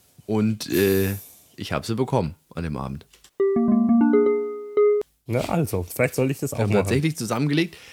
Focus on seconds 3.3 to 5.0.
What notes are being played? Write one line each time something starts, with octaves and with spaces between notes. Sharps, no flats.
G4
A#3
G#3
A#3
A#3
D4
G#4
G#4
G#4